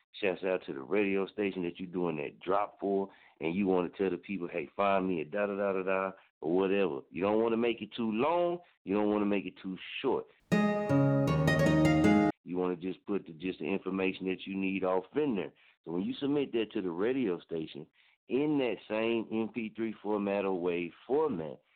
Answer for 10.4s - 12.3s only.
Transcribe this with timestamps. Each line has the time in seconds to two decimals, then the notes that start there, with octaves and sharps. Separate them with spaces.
10.52 G#3 D#5
10.89 C#3
11.27 D#2 C#5
11.47 D#5
11.59 C#5
11.66 D#4 D#5
11.85 F5
12.04 G#3 F5